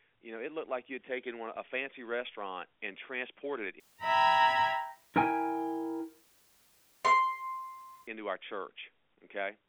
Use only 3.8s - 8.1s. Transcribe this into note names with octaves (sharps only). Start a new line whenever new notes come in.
E5 G5 A#5 B5 G#6
E4 A#4 G5 G#5
C6